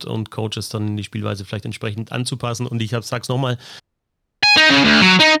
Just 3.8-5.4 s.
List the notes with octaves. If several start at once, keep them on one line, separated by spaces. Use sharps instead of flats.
G#5
D#4
C#3
D2
F#3
D#4